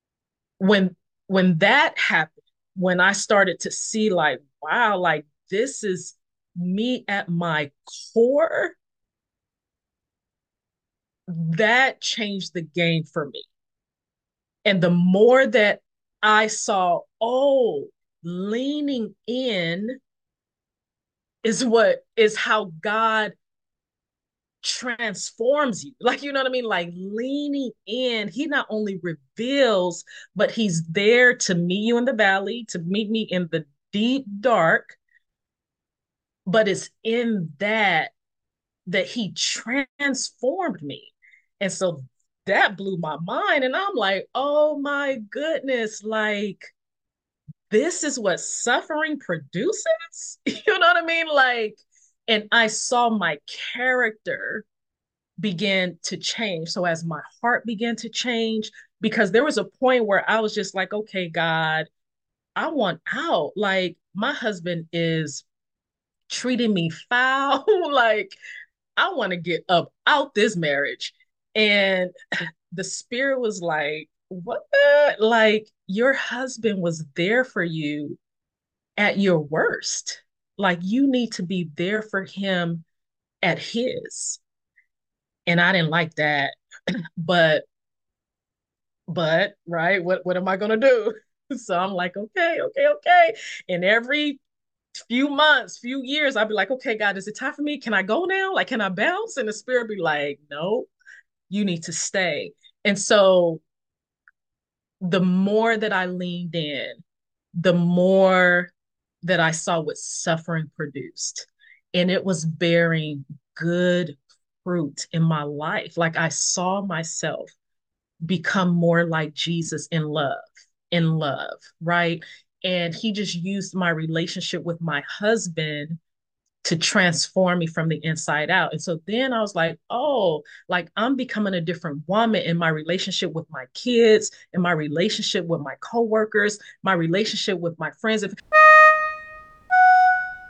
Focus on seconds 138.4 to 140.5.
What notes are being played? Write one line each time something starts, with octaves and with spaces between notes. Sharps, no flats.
D#5
F#5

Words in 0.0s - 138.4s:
when when that happened, when I started to see like, wow, like this is me at my core, that changed the game for me and the more that I saw, oh, leaning in is what is how God transforms you. Like, you know what I mean? Like leaning in, he not only reveals, but he's there to meet you in the valley, to meet me in the deep dark. But it's in that that he transformed me. And so that blew my mind. And I'm like, oh my goodness, like this is what suffering produces. you know what I mean? Like, and I saw my character begin to change. So as my heart began to change, because there was a point where I was just like, okay, God, I want out. Like, my husband is treating me foul. like, I want to get up out this marriage. And the spirit was like, what? Like, your husband was there for you at your worst. Like, you need to be there for him at his. And I didn't like that. but, but, right, what, what am I going to do? So I'm like, okay, okay, okay. And every few months, few years, I'd be like, okay, God, is it time for me? Can I go now? Like, can I bounce? And the spirit be like, no, you need to stay. And so the more that I leaned in, the more that I saw what suffering produced. And it was bearing good fruit in my life. Like I saw myself become more like Jesus in love, in love, right? And he just used my relationship with my husband to transform me from the inside out. And so then I was like, oh, like I'm becoming a different woman in my relationship with my kids, in my relationship with my coworkers, my relationship with my friends.